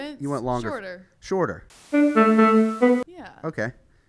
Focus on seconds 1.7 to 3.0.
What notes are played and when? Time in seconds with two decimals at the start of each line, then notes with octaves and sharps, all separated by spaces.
1.93 D4
2.16 A3
2.38 A3
2.82 B3